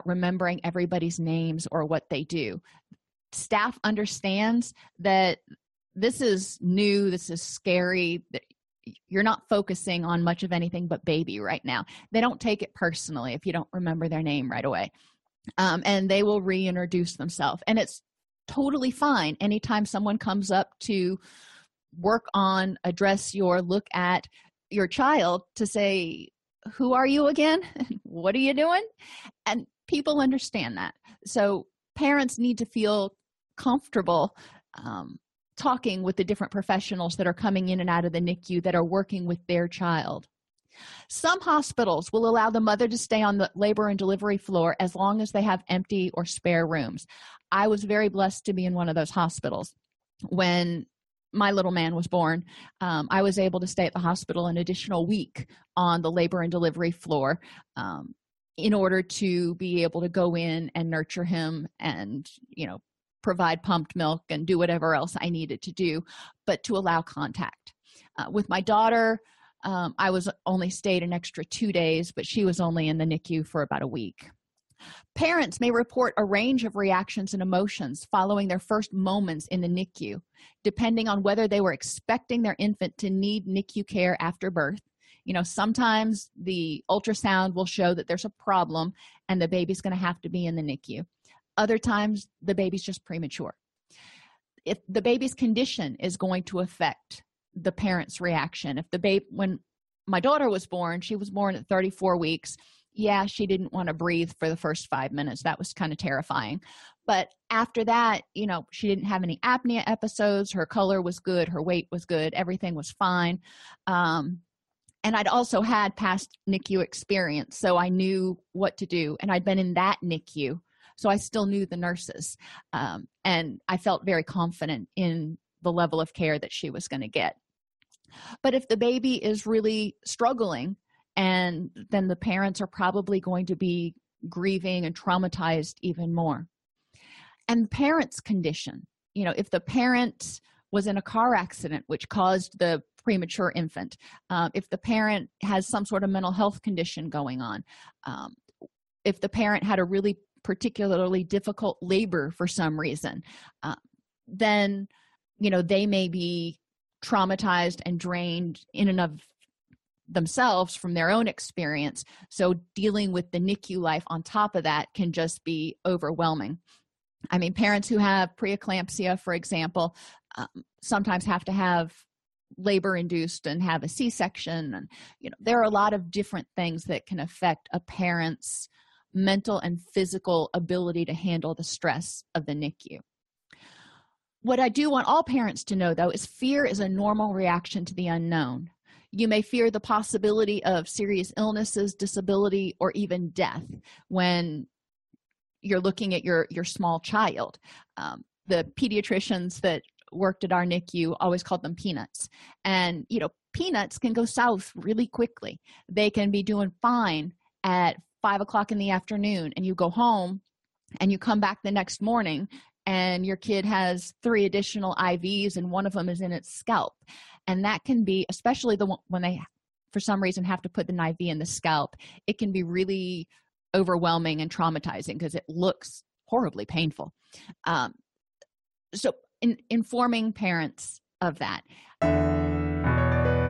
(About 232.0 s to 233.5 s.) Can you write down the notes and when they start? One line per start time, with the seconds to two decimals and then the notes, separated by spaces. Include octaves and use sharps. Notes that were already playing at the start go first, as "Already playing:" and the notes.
232.02 E2 D3 E5
232.84 E2 B2
232.98 C#5
233.12 D5
233.25 B4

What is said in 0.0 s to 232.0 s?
remembering everybody's names or what they do. Staff understands that this is new this is scary you're not focusing on much of anything but baby right now. They don't take it personally if you don't remember their name right away. Um, and they will reintroduce themselves and it's totally fine anytime someone comes up to work on address your look at your child to say who are you again? What are you doing? And people understand that. So parents need to feel comfortable um, talking with the different professionals that are coming in and out of the NICU that are working with their child. Some hospitals will allow the mother to stay on the labor and delivery floor as long as they have empty or spare rooms. I was very blessed to be in one of those hospitals. When my little man was born, um, I was able to stay at the hospital an additional week on the labor and delivery floor um, in order to be able to go in and nurture him and, you know, provide pumped milk and do whatever else I needed to do, but to allow contact. Uh, with my daughter, um, I was only stayed an extra two days, but she was only in the NICU for about a week. Parents may report a range of reactions and emotions following their first moments in the NICU, depending on whether they were expecting their infant to need NICU care after birth. You know, sometimes the ultrasound will show that there's a problem and the baby's going to have to be in the NICU. Other times, the baby's just premature. If the baby's condition is going to affect the parent's reaction if the babe when my daughter was born she was born at 34 weeks. Yeah she didn't want to breathe for the first five minutes. That was kind of terrifying. But after that you know she didn't have any apnea episodes. Her color was good. Her weight was good. Everything was fine. Um, and i'd also had past nicu experience so i knew what to do. And i'd been in that nicu so i still knew the nurses um, and i felt very confident in the level of care that she was going to get. But if the baby is really struggling and then the parents are probably going to be grieving and traumatized even more. And parents condition you know if the parent was in a car accident which caused the premature infant um, if the parent has some sort of mental health condition going on um, if the parent had a really particularly difficult labor for some reason uh, then you know they may be traumatized and drained in and of themselves from their own experience. So, dealing with the NICU life on top of that can just be overwhelming. I mean, parents who have preeclampsia, for example, um, sometimes have to have labor induced and have a c-section and you know there are a lot of different things that can affect a parent's mental and physical ability to handle the stress of the nicu what I do want all parents to know, though, is fear is a normal reaction to the unknown. You may fear the possibility of serious illnesses, disability, or even death when you're looking at your, your small child. Um, the pediatricians that worked at our NICU always called them peanuts. And, you know, peanuts can go south really quickly. They can be doing fine at five o'clock in the afternoon, and you go home and you come back the next morning and your kid has three additional IVs and one of them is in its scalp. And that can be, especially the when they for some reason have to put an IV in the scalp, it can be really overwhelming and traumatizing because it looks horribly painful. Um, so, in, informing parents of that,